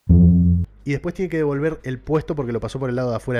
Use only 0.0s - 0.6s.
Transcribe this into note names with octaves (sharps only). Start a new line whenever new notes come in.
F2 F3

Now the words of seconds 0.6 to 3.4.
y después tiene que devolver el puesto porque lo pasó por el lado de afuera